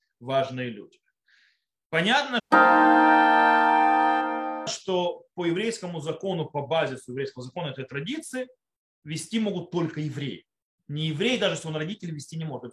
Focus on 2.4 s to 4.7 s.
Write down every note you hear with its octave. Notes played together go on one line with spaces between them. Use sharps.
A#3 D#4 C5 F5 G5 A5